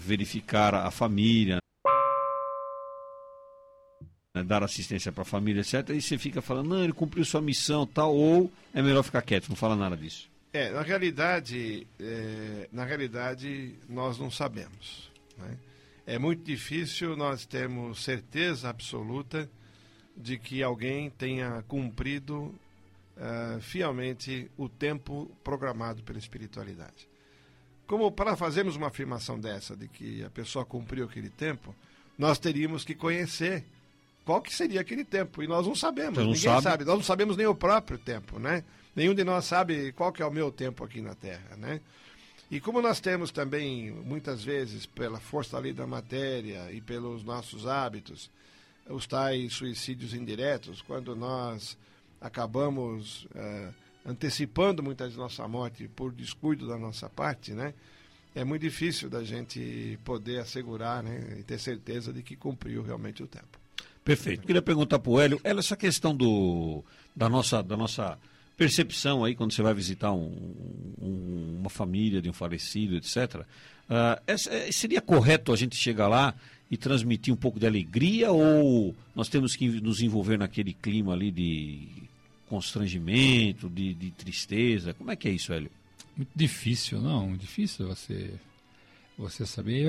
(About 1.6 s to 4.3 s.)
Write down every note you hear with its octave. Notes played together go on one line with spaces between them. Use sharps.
C#5 C6 D6 E6